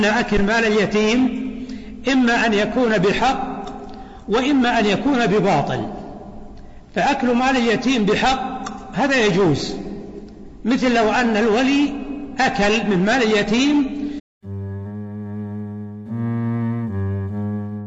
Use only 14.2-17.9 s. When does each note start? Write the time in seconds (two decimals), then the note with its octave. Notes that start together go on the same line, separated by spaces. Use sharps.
14.44 G2
14.85 G#2
16.08 A#2
16.91 G2
17.32 G#2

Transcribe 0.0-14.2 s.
أكل مال اليتيم إما أن يكون بحق وإما أن يكون بباطل. فأكل مال اليتيم بحق هذا يجوز. مثل لو أن الولي أكل من مال اليتيم